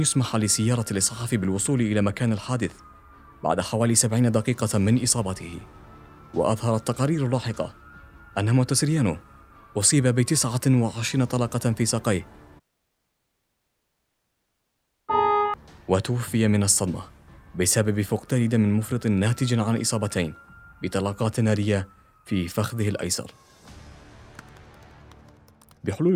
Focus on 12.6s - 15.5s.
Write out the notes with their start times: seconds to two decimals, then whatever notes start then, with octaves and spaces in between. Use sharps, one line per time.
15.09 G#4 A5 A#5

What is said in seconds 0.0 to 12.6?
يسمح لسيارة الإسعاف بالوصول إلى مكان الحادث بعد حوالي سبعين دقيقة من إصابته. وأظهرت التقارير اللاحقة أن موتسريانو أصيب بتسعة وعشرين طلقة في ساقيه